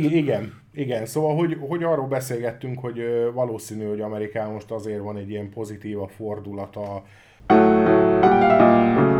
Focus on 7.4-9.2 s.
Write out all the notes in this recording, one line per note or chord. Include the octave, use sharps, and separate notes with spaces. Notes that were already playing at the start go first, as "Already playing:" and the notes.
A2 F#3 A3 F#5
A2 F#3 A3
A#2 G3 F#5
G5
F5
E5
A#2 G3 D#5
C#3 F#3 A3